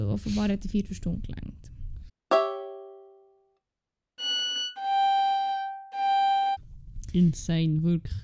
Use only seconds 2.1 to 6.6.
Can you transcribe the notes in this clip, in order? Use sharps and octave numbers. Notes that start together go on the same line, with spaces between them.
G4 C#5 E5
F#6
G5
G5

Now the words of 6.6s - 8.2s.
Insane, wirklich.